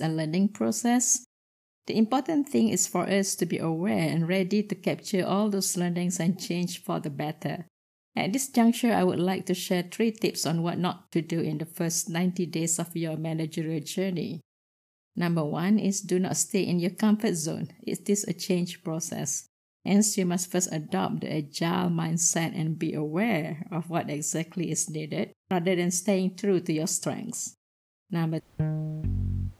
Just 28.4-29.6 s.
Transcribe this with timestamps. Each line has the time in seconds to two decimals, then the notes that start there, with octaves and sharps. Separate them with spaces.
28.59 D#3
29.04 F#1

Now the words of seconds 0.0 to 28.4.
a learning process, the important thing is for us to be aware and ready to capture all those learnings and change for the better. At this juncture, I would like to share three tips on what not to do in the first 90 days of your managerial journey. Number one is do not stay in your comfort zone. It is a change process. Hence, you must first adopt the agile mindset and be aware of what exactly is needed rather than staying true to your strengths. Number